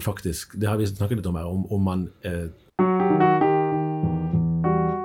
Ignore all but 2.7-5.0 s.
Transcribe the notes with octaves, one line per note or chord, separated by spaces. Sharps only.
F#3 F#4
G4
D#3
F#4
D#3 G4
D#3
E2
E2
G3 F#4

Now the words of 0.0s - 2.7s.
faktisk, det har vi snakket litt om her, om, om man eh,